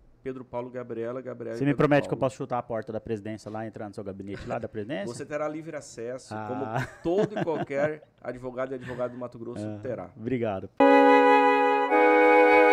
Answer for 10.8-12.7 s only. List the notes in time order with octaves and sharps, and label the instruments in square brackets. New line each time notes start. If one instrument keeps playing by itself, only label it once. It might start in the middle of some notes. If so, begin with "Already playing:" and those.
Already playing: [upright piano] C#4 [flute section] G#4 B4 G#5 B5
[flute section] D#4 G#4 B4 F#5